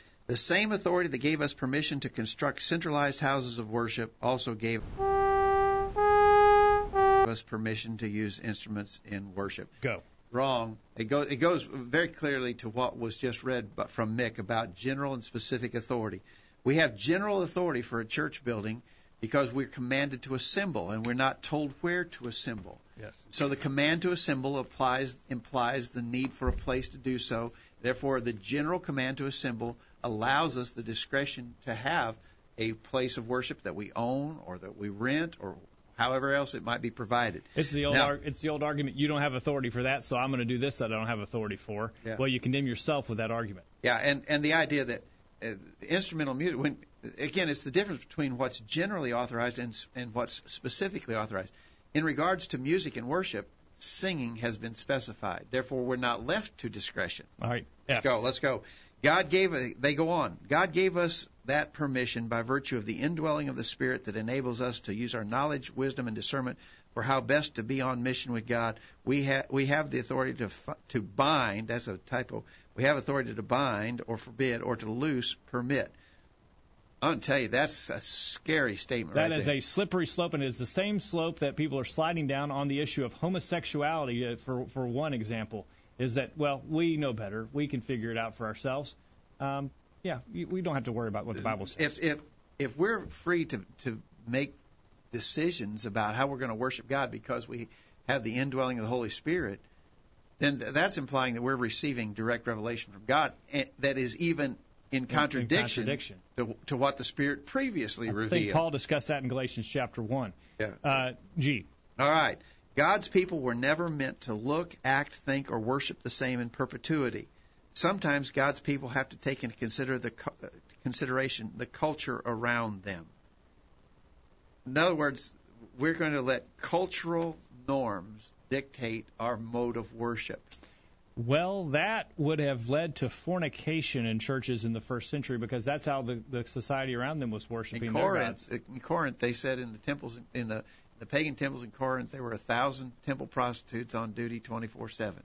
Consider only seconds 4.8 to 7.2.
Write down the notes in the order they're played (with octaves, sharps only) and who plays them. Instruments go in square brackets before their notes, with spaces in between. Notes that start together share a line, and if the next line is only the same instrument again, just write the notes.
[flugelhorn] G4
G#4
G4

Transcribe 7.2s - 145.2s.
us permission to use instruments in worship. Go. Wrong. It goes, it goes very clearly to what was just read from Mick about general and specific authority. We have general authority for a church building because we're commanded to assemble and we're not told where to assemble. Yes. So the command to assemble applies implies the need for a place to do so. Therefore, the general command to assemble allows us the discretion to have a place of worship that we own or that we rent or however else it might be provided. It's the old Now- it's the old argument. You don't have authority for that, so I'm going to do this that I don't have authority for. Yeah. Well, you condemn yourself with that argument. Yeah, and and the idea that uh, instrumental music, when again, it's the difference between what's generally authorized and and what's specifically authorized. In regards to music and worship, singing has been specified. Therefore, we're not left to discretion. All right. Let's go. Let's go. God gave. A, they go on. God gave us that permission by virtue of the indwelling of the Spirit that enables us to use our knowledge, wisdom, and discernment for how best to be on mission with God. We have we have the authority to fi- to bind. That's a typo. We have authority to bind or forbid or to loose, permit. Going to tell you that's a scary statement. That right is there. a slippery slope, and it is the same slope that people are sliding down on the issue of homosexuality. Uh, for for one example, is that well, we know better. We can figure it out for ourselves. Um, yeah, we we don't have to worry about what the Bible says. if if if we're free to to make decisions about how we're going to worship God because we have the indwelling of the Holy Spirit, then that's implying that we're receiving direct revelation from God that is even in contradiction, contradiction. To, to what the Spirit previously I think revealed. Paul discussed that in Galatians chapter one. Yeah. Uh, G. All right. God's people were never meant to look, act, think, or worship the same in perpetuity. Sometimes God's people have to take into consider the uh, consideration the culture around them. In other words, we're going to let cultural norms dictate our mode of worship. Well, that would have led to fornication in churches in the first century because that's how the, the society around them was worshiping In their Corinth, gods. in Corinth, they said in the temples in the the pagan temples in Corinth, there were a thousand temple prostitutes on duty 24/7.